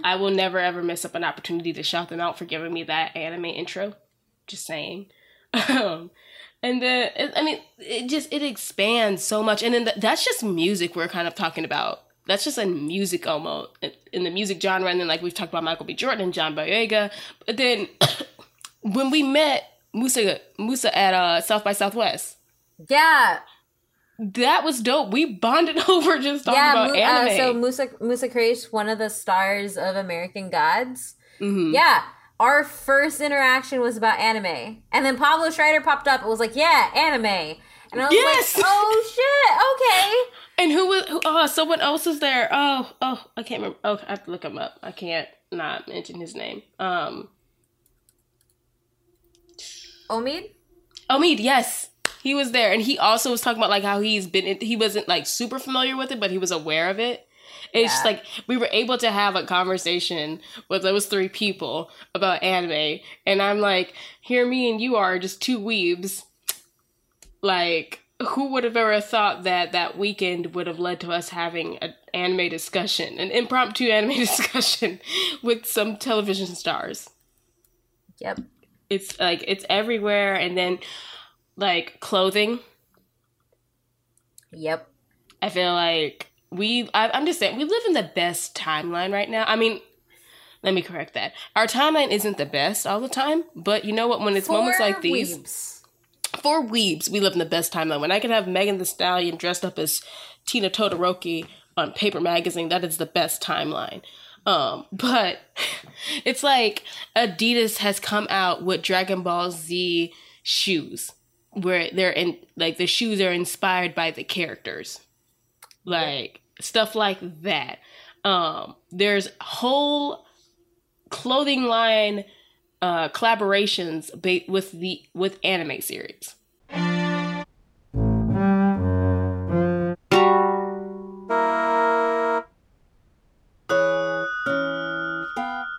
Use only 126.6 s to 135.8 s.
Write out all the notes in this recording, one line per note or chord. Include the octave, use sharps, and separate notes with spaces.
F3 D4 D5
A1
G3
F#2
F3
G3 F#4 A#5
A#3 E4 A#4
E3 G#4 C#5 D#6 F#6
E3 C#4 F6
B3 F5 G5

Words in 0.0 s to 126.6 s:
I will never ever miss up an opportunity to shout them out for giving me that anime intro. Just saying. Um, and then I mean, it just it expands so much, and then th- that's just music we're kind of talking about. That's just in music almost in the music genre, and then like we've talked about Michael B. Jordan and John Boyega, but then when we met Musa Musa at uh, South by Southwest, yeah, that was dope. We bonded over just talking yeah. about Mu- anime. uh, so Musa Musa Kraish, one of the stars of American Gods. Mhm. Yeah, our first interaction was about anime, and then Pablo Schreiber popped up. and was like, "Yeah, anime," and I was Yes! like, "Oh shit, okay." And who was? Who, oh, someone else was there. Oh, oh, I can't remember. Oh, I have to look him up. I can't not mention his name. Um, Omid. Omid. Yes, he was there, and he also was talking about like how he's been. He wasn't like super familiar with it, but he was aware of it. It's just like we were able to have a conversation with those three people about anime, and I'm like, here me and you are just two weebs. Like, who would have ever thought that that weekend would have led to us having an anime discussion, an impromptu anime discussion with some television stars? Yep. It's like it's everywhere, and then like clothing. Yep. I feel like we. I, I'm just saying we live in the best timeline right now. I mean, let me correct that. Our timeline isn't the best all the time, but you know what? When it's moments like these, weebs. For weebs, we live in the best timeline. When I can have Megan Thee Stallion dressed up as Tina Todoroki on Paper Magazine, that is the best timeline. Um, but it's like Adidas has come out with Dragon Ball Z shoes, where they're in like the shoes are inspired by the characters, like stuff like that. Um, there's whole clothing line uh collaborations ba- with the with anime series.